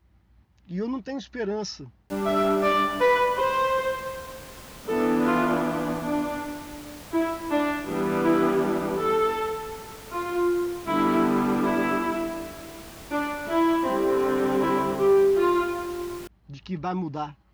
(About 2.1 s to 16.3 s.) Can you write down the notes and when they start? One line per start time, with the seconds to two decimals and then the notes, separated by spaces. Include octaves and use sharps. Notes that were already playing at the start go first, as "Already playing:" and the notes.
Already playing: G3 D4
2.26 E5
2.63 D5
3.00 B4
3.37 C5
4.88 E3 B3 D4 A4
5.25 F4
6.00 D4
7.12 E4
7.50 D4
7.87 E3 G3 B3 D4
8.24 E4
8.99 A4
10.12 F4
10.86 D3 G3 B3 D4 E4
11.61 E4
13.11 D4
13.49 E4
13.86 D3 G3 C4
14.61 E4
14.98 G4
15.36 F4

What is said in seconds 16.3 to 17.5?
de que vai mudar